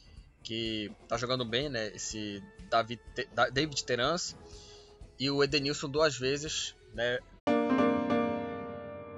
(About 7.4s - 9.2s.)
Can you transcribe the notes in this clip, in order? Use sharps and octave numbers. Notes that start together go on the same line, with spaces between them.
A#3 D4
C4
A#3 D4
A#3 D4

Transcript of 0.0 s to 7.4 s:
Que tá jogando bem, né? Esse David, David Terans. E o Edenilson duas vezes, né?